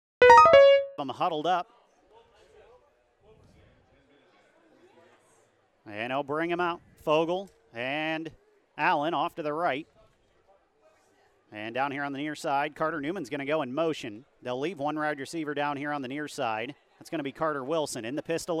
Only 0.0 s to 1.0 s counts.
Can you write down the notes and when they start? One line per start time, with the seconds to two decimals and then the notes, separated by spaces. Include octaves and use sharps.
0.22 B4
0.30 A#5
0.38 D#6
0.45 E5
0.53 C#5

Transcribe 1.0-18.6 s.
them huddled up. And he'll bring him out. Fogel and Allen off to the right. And down here on the near side, Carter Newman's going to go in motion. They'll leave one wide receiver down here on the near side. That's going to be Carter Wilson. In the pistol